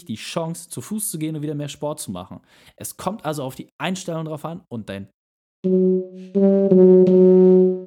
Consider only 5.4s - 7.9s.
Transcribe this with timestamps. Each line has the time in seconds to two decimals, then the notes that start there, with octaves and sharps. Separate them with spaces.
5.64 F#3
6.36 G3
6.71 F#3
7.07 F#3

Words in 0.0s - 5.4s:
die Chance, zu Fuß zu gehen und wieder mehr Sport zu machen. Es kommt also auf die Einstellung drauf an und dein